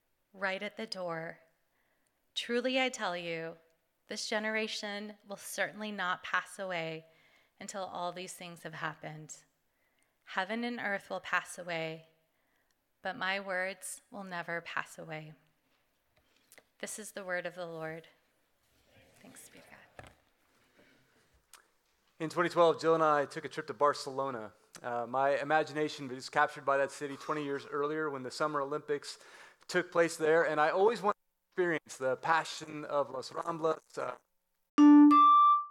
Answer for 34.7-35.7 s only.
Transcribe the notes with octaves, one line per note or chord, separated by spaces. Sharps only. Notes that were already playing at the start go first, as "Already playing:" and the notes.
D4
D6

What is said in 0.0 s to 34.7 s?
right at the door. Truly, I tell you, this generation will certainly not pass away until all these things have happened. Heaven and earth will pass away, but my words will never pass away. This is the word of the Lord. Thanks be to God. In 2012, Jill and I took a trip to Barcelona. Uh, my imagination was captured by that city 20 years earlier when the Summer Olympics took place there, and I always wanted to experience the passion of Las Ramblas, uh,